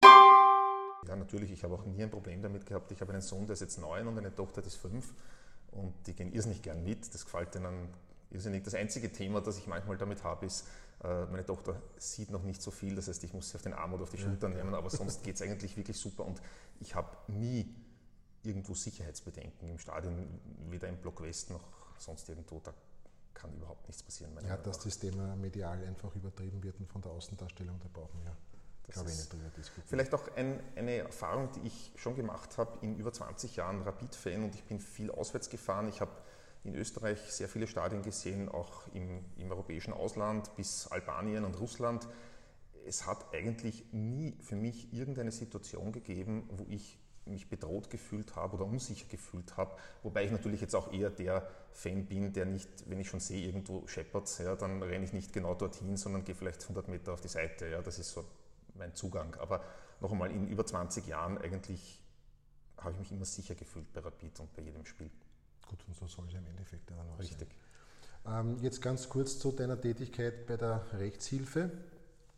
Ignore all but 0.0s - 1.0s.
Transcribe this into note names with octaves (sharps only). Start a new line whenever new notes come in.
G4 C6 D6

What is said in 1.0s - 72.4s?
Ja, natürlich. Ich habe auch nie ein Problem damit gehabt. Ich habe einen Sohn, der ist jetzt neun und eine Tochter, die ist fünf. Und die gehen irrsinnig gern mit. Das gefällt ihnen irrsinnig. Das einzige Thema, das ich manchmal damit habe, ist, äh, meine Tochter sieht noch nicht so viel. Das heißt, ich muss sie auf den Arm oder auf die Schulter nehmen. Aber sonst geht es eigentlich wirklich super. Und ich habe nie irgendwo Sicherheitsbedenken im Stadion, weder im Block West noch sonst irgendwo. Da kann überhaupt nichts passieren. Ja, dass das Thema medial einfach übertrieben wird und von der Außendarstellung, da brauchen wir, glaube ich, nicht drüber diskutieren. Vielleicht auch ein, eine Erfahrung, die ich schon gemacht habe in über 20 Jahren Rapid-Fan und ich bin viel auswärts gefahren. Ich habe in Österreich sehr viele Stadien gesehen, auch im, im europäischen Ausland bis Albanien und Russland. Es hat eigentlich nie für mich irgendeine Situation gegeben, wo ich mich bedroht gefühlt habe oder unsicher gefühlt habe. Wobei ich natürlich jetzt auch eher der Fan bin, der nicht, wenn ich schon sehe, irgendwo scheppert, ja, dann renne ich nicht genau dorthin, sondern gehe vielleicht 100 Meter auf die Seite. Ja, das ist so mein Zugang. Aber noch einmal, in über 20 Jahren eigentlich habe ich mich immer sicher gefühlt bei Rapid und bei jedem Spiel. Gut, und so soll es im Endeffekt dann auch Richtig. sein. Ähm, jetzt ganz kurz zu deiner Tätigkeit bei der Rechtshilfe.